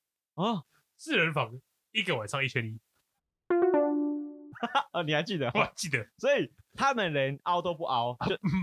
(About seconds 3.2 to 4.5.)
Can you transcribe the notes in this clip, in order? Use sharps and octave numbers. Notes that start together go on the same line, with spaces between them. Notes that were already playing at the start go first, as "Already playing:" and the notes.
F4
F#4
D4